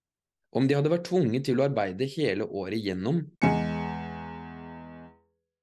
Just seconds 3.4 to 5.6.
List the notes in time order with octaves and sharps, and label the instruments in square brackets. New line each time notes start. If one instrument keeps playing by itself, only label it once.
[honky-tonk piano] E2 G#3 G#5 C#7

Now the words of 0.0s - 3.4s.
Om de hadde vært tvunget til å arbeide hele året gjennom,